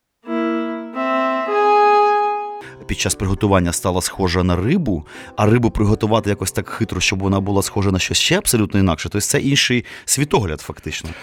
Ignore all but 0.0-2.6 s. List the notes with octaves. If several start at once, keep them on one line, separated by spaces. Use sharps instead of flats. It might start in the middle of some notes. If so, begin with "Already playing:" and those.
A#3 E4
C4 E5
G#4 G#5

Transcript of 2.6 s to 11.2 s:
під час приготування стала схожа на рибу, а рибу приготувати якось так хитро, щоб вона була схожа на щось ще абсолютно інакше. Тобто це інший світогляд, фактично.